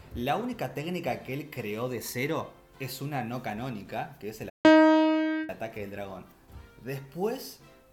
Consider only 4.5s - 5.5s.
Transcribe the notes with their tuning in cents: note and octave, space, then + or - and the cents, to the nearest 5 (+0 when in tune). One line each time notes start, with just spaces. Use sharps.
D#4 +15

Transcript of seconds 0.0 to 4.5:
La única técnica que él creó de cero es una no canónica, que es el